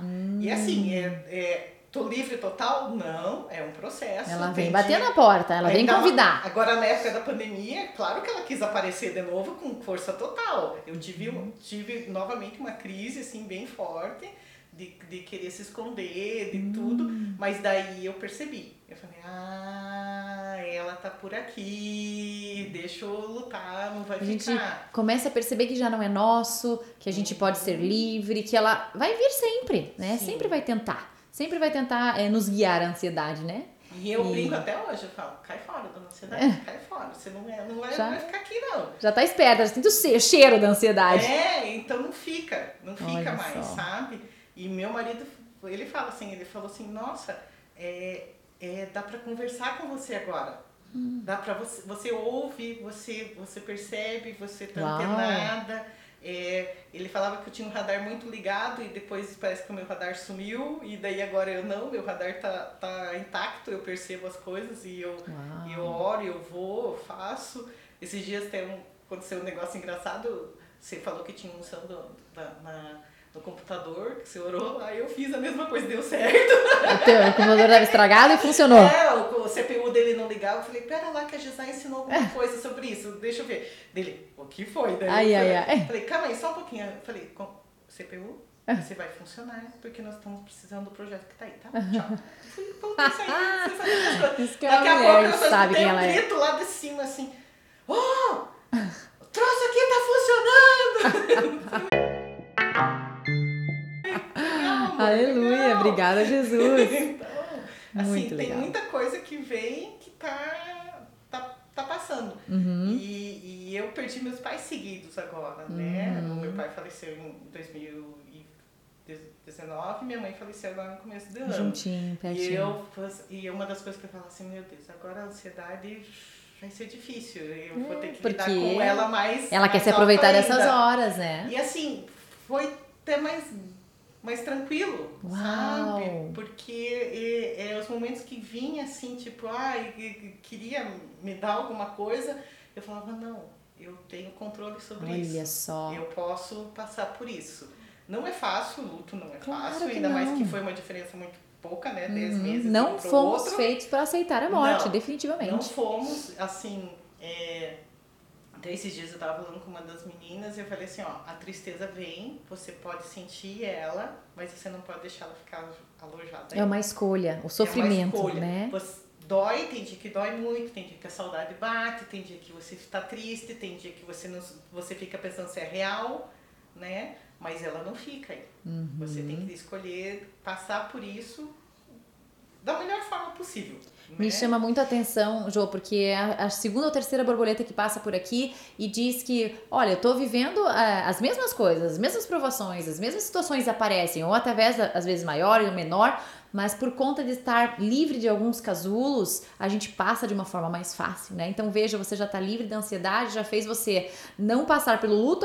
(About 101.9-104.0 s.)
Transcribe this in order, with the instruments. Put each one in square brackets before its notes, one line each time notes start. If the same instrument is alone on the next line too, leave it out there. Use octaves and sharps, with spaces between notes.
[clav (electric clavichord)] C#2 B4
A3 F#4
C3 D#3 A#3
[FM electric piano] D3 A6 C7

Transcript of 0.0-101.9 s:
Hum. E assim, é, é, tô livre total? Não, é um processo. Ela vem bater na porta, ela vem convidar. Agora, na época da pandemia, claro que ela quis aparecer de novo com força total. Eu tive, uhum. tive novamente uma crise, assim, bem forte de, de querer se esconder, de hum. tudo. Mas daí eu percebi. Eu falei, ah, ela tá por aqui, deixa eu lutar, não vai a ficar. Gente começa a perceber que já não é nosso, que a gente pode ser livre, que ela vai vir sempre, né? Sim. Sempre vai tentar. Sempre vai tentar é, nos guiar a ansiedade, né? E eu e... brinco até hoje, eu falo, cai fora da ansiedade, é. cai fora. Você não, é, não, é, já, vai ficar aqui, não. Já tá esperta, já sente o cheiro da ansiedade. É, então não fica, não fica Olha mais, só. sabe? E meu marido, ele fala assim, ele falou assim, nossa, é, é, dá para conversar com você agora. Hum. Dá para você, você ouve, você, você percebe, você tá Uau. antenada. É, ele falava que eu tinha um radar muito ligado e depois parece que o meu radar sumiu e daí agora eu não, meu radar tá, tá intacto, eu percebo as coisas e eu, eu oro, eu vou, eu faço. Esses dias tem um, aconteceu um negócio engraçado, você falou que tinha um santo na no computador, que você orou, aí eu fiz a mesma coisa, deu certo. O teu computador estava estragado e funcionou. É, o, o, CPU dele não ligava, eu falei, pera lá que a Gisá ensinou alguma é. coisa sobre isso, deixa eu ver. Dele, o que foi? Daí ai, ai, ai, ai. Falei, calma aí, só um pouquinho. Eu falei, com CPU? É. Você vai funcionar, porque nós estamos precisando do projeto que tá aí, tá? Tchau. Então, Daqui a pouco eu sabe quem ela um grito lá de cima assim, oh! Troço aqui tá funcionando!